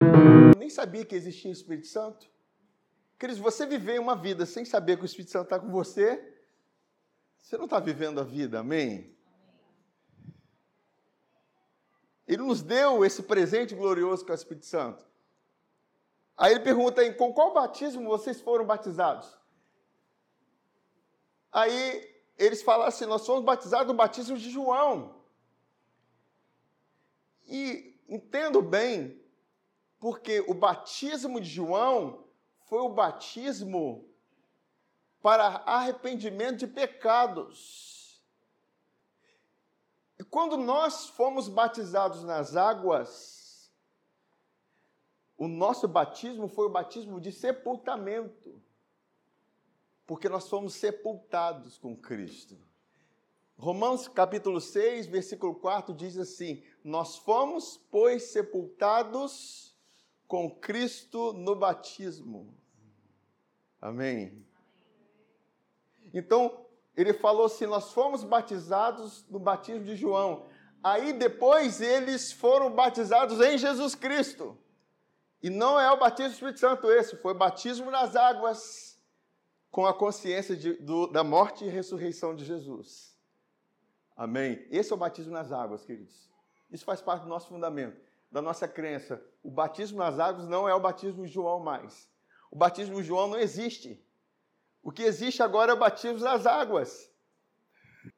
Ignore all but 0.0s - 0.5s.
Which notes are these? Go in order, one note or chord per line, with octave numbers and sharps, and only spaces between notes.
E3
D#3
B2